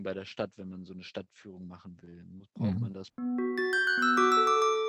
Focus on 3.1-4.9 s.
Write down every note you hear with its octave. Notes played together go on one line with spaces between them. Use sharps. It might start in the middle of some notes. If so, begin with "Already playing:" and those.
B3
F#4
F#4 A6
F#4 G6
F#6
B3 E6
F#4 D6
E6
A4
D6
A4
D6